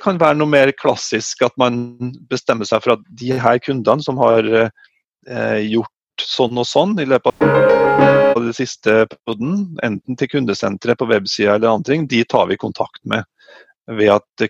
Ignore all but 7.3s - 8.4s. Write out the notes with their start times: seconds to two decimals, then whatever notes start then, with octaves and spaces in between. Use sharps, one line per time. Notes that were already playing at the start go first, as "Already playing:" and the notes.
7.41 C#3 G#3 C#4 A#4
7.54 C5
7.69 A#4
7.84 G#4
7.98 C#3 G#3 C#4